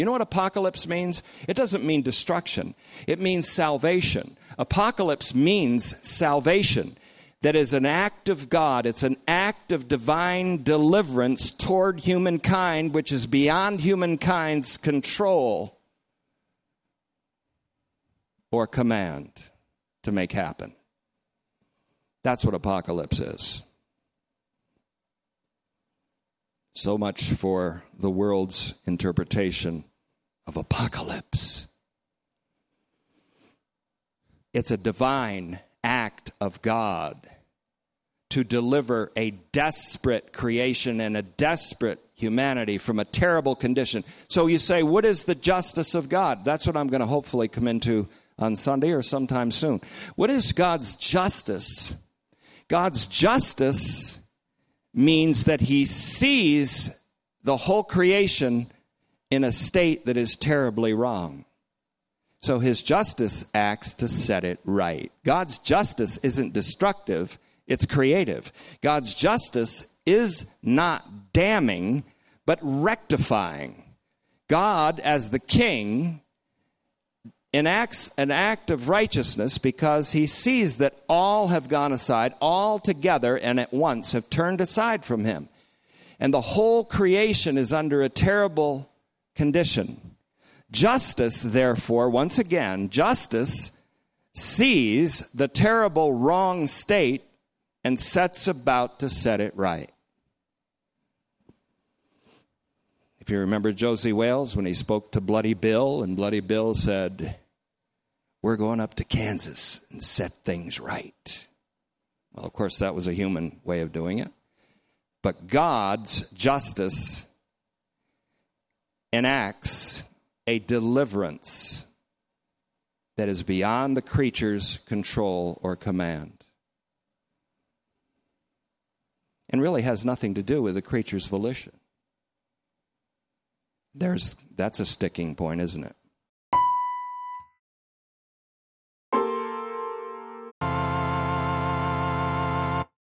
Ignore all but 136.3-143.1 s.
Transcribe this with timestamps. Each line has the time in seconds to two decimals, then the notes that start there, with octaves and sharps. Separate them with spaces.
136.53 B5
139.13 A#3 G4 A4 C6
140.61 E2 C3 A4 F5 C6